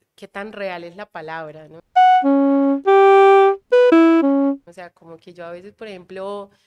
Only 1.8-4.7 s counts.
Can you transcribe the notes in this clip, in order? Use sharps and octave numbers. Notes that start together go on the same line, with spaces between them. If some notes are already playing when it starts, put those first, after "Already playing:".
F#5
C#4
G4
B4
E4
C#4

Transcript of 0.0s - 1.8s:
qué tan real es la palabra, ¿no?